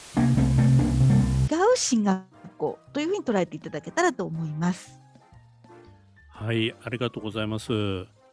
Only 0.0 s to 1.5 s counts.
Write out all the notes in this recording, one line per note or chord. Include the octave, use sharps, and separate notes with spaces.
C3 A#3 D4
C2 A3 C4
C3 A3 C4
C2 A#3 D4
C3
G3 A#3
C2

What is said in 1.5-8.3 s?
う進学校というふうに捉えていただけたらと思います。はい、ありがとうございます。